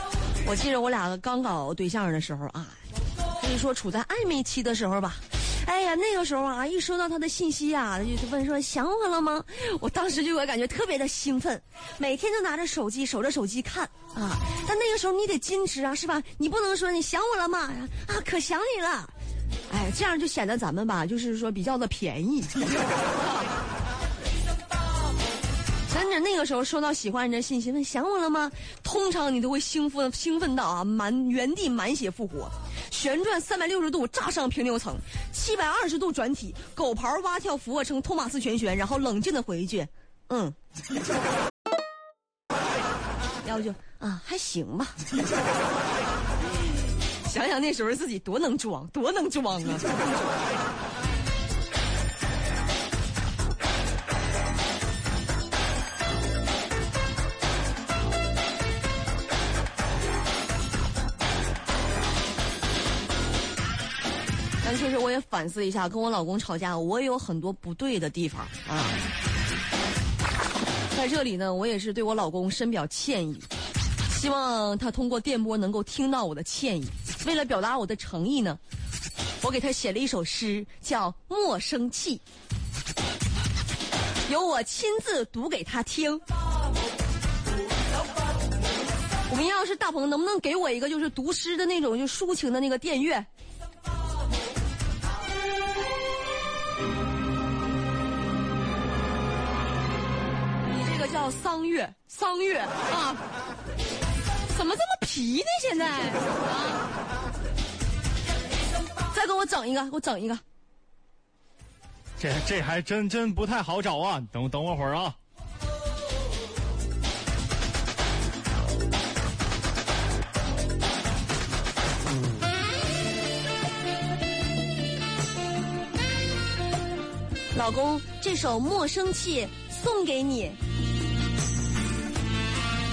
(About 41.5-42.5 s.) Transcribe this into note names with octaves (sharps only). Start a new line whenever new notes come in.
A4
E5
D#5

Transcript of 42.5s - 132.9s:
”要不就啊，还行吧。想想那时候自己多能装，多能装啊！但确实，我也反思一下，跟我老公吵架，我也有很多不对的地方啊。在这里呢，我也是对我老公深表歉意，希望他通过电波能够听到我的歉意。为了表达我的诚意呢，我给他写了一首诗，叫《莫生气》，由我亲自读给他听。我们要是大鹏，能不能给我一个就是读诗的那种就抒情的那个电乐？你这个叫桑月，桑月啊！怎么这么皮呢？现在啊！再给我整一个，给我整一个。这这还真真不太好找啊！等等我会儿啊。老公，这首《莫生气》送给你。